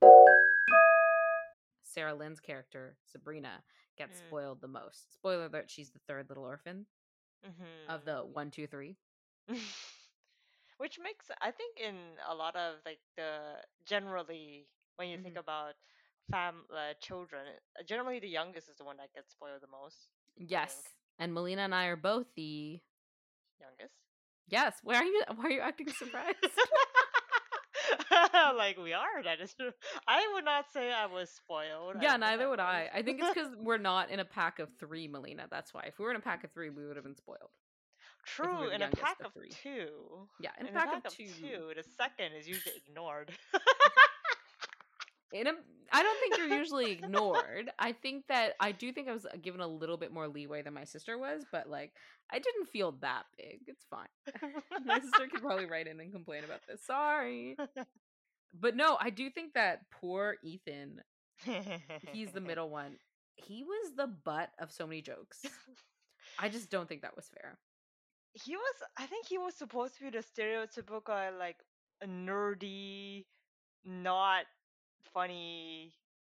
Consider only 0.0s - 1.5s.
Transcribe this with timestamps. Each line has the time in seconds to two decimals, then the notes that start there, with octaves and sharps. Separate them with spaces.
0.02 F#4 A#4 C5 D5 F#5
0.27 G6 G#6
0.68 E5 D#6 G#6 D#7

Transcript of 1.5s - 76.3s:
Sarah Lynn's character Sabrina gets Mm. spoiled the most. Spoiler alert: she's the third little orphan mhm. of the one, two, three. which makes i think in a lot of like the generally when you think Mhm. about fam uh, children uh, generally the youngest is the one that gets spoiled the most Yes, and Melina and I are both the youngest yes. Why are you? Why are you acting surprised? like we are that is i would not say i was spoiled yeah, neither would I. I think it's because we're not in a pack of three, Melina. That's why. If we were in a pack of three, we would have been spoiled. true the in a pack of of three. two Yeah, in, in a pack, of two. the second is usually ignored In a, I don't think you're usually ignored. I think that I do think I was given a little bit more leeway than my sister was, but like I didn't feel that big. It's fine. my sister could probably write in and complain about this. Sorry. But no, I do think that poor Ethan, he's the middle one. He was the butt of so many jokes. I just don't think that was fair. he was i think he was supposed to be the stereotypical like nerdy not funny